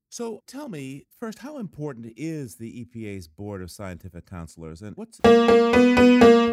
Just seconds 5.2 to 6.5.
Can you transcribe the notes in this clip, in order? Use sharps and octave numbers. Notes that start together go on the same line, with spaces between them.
A#3
A#3
B3
B3
A#3